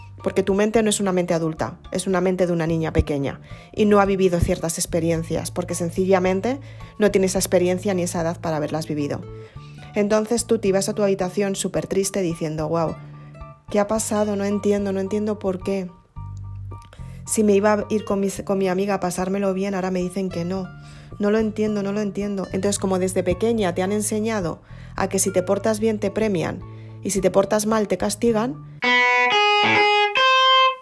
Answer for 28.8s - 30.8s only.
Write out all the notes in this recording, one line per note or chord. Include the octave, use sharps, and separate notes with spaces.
B3
G#4
A2
G#4
C5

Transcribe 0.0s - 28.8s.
porque tu mente no es una mente adulta, es una mente de una niña pequeña y no ha vivido ciertas experiencias, porque sencillamente no tiene esa experiencia ni esa edad para haberlas vivido. Entonces tú te ibas a tu habitación súper triste diciendo, wow, ¿qué ha pasado? No entiendo, no entiendo por qué. Si me iba a ir con mi, con mi amiga a pasármelo bien, ahora me dicen que no no lo entiendo, no lo entiendo. Entonces, como desde pequeña te han enseñado a que si te portas bien te premian y si te portas mal te castigan,